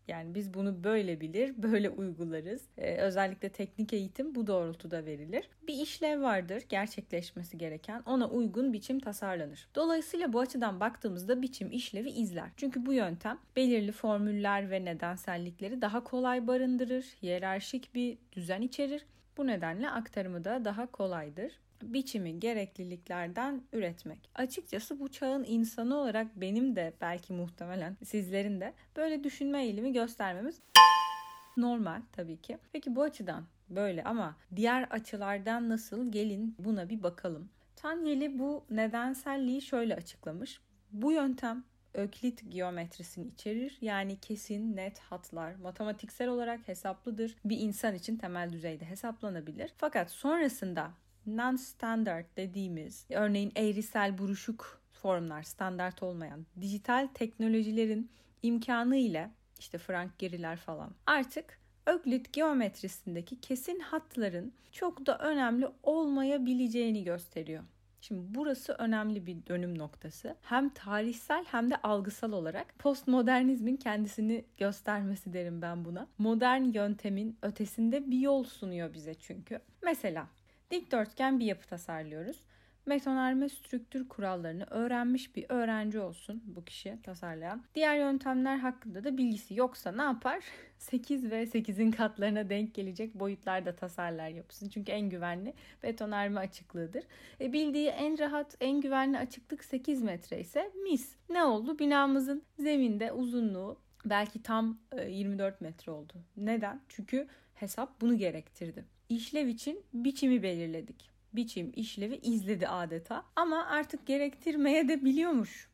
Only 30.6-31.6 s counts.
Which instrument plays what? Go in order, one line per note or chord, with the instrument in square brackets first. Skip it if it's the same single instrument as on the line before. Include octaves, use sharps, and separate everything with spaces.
[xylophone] A5 C6 A6 G7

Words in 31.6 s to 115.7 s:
normal tabii ki. Peki bu açıdan böyle ama diğer açılardan nasıl gelin buna bir bakalım. Tanyeli bu nedenselliği şöyle açıklamış. Bu yöntem Öklit geometrisini içerir. Yani kesin, net hatlar, matematiksel olarak hesaplıdır. Bir insan için temel düzeyde hesaplanabilir. Fakat sonrasında non-standard dediğimiz örneğin eğrisel buruşuk formlar standart olmayan dijital teknolojilerin imkanı ile işte Frank Gehry'ler falan artık Öklit geometrisindeki kesin hatların çok da önemli olmayabileceğini gösteriyor. Şimdi burası önemli bir dönüm noktası. Hem tarihsel hem de algısal olarak postmodernizmin kendisini göstermesi derim ben buna. Modern yöntemin ötesinde bir yol sunuyor bize çünkü. Mesela Dikdörtgen bir yapı tasarlıyoruz. Betonarme strüktür kurallarını öğrenmiş bir öğrenci olsun bu kişi tasarlayan. Diğer yöntemler hakkında da bilgisi yoksa ne yapar? 8 ve 8'in katlarına denk gelecek boyutlarda tasarlar yapısın. Çünkü en güvenli betonarme açıklığıdır. E bildiği en rahat, en güvenli açıklık 8 metre ise mis. Ne oldu? Binamızın zeminde uzunluğu belki tam 24 e, metre oldu. Neden? Çünkü hesap bunu gerektirdi işlev için biçimi belirledik. Biçim işlevi izledi adeta ama artık gerektirmeye de biliyormuş.